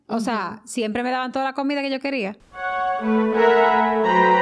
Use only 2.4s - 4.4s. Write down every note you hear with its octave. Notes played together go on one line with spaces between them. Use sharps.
C#5 F#5
A3 B4
A#4 E5 F#5 G#5 A#5 B5
A3
F#3 B4 C5 G5 A#5 B5